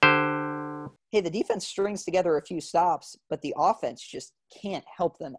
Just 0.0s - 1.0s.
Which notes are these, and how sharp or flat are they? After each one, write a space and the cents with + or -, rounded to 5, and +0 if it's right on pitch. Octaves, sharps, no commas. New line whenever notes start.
D3 +15 G4 +0 C5 +0